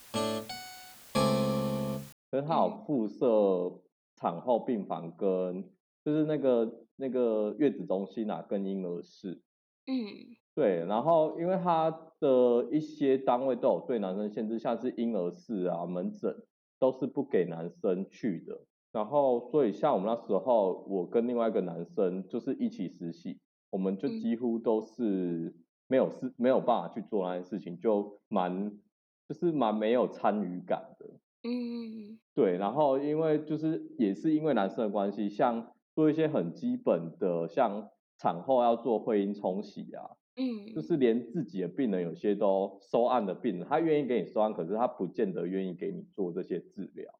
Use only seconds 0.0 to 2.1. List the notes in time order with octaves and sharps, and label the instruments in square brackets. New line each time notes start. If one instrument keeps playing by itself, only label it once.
[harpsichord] A2 D4
F#5
C#2 A3 C4 G#5 D6